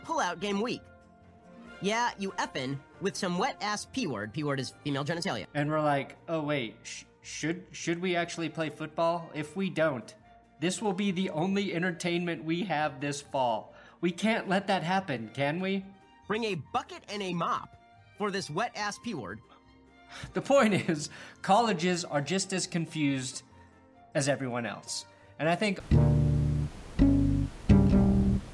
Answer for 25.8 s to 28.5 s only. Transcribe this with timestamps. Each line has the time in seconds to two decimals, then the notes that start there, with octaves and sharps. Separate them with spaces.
25.91 D2 A#2 D3
26.99 G1 C#4
27.69 B1 G2 C#3 G3
27.89 D#1 B1 G3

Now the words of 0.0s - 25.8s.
pullout game weak. Yeah, you effin' with some wet ass P word. P word is female genitalia. And we're like, oh wait, sh- should should we actually play football? If we don't, this will be the only entertainment we have this fall. We can't let that happen, can we? Bring a bucket and a mop for this wet ass P word. The point is, colleges are just as confused as everyone else. And I think